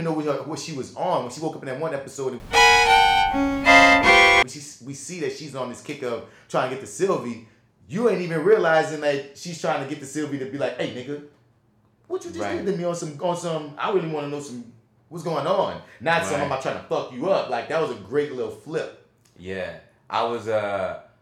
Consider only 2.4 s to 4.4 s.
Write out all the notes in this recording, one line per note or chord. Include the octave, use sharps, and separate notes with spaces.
A#4 F#5 G#5 B5
F#5 G5 A5
C#4
C#4 C5 D#5 F5 A5 B5
F4 G4 B4 C5 C#6